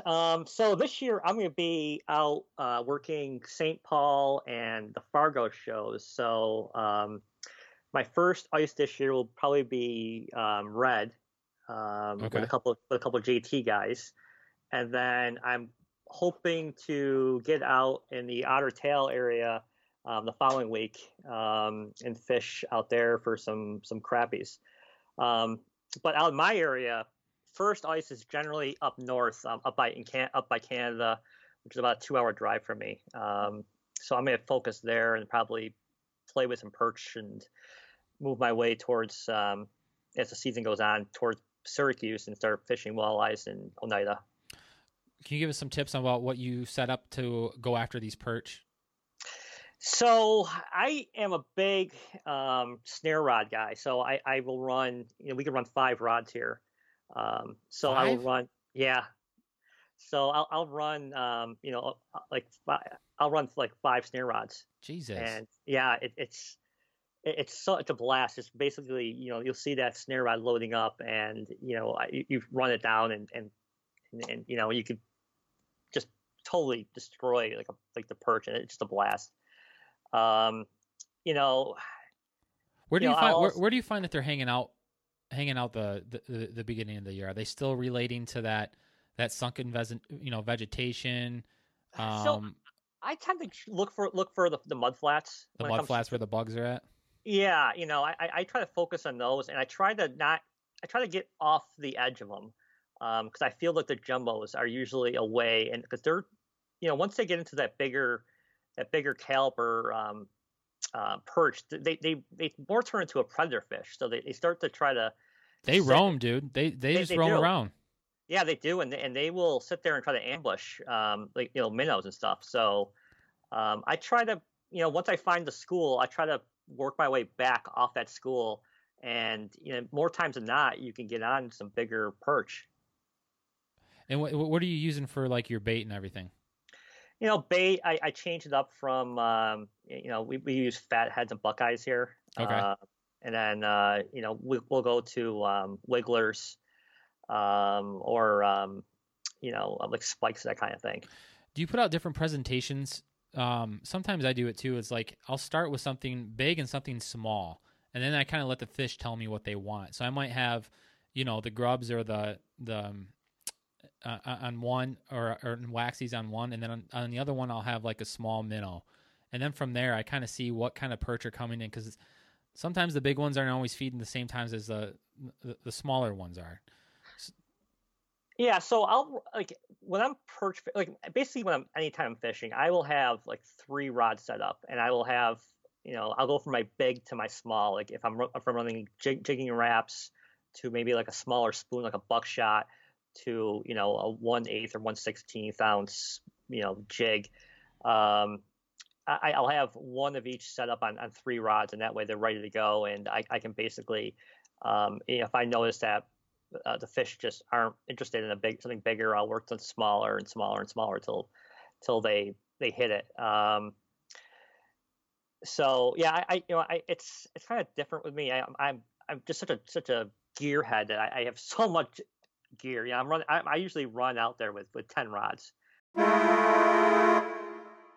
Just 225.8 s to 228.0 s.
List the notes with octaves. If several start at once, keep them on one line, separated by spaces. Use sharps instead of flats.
G#3 A3 E4 F4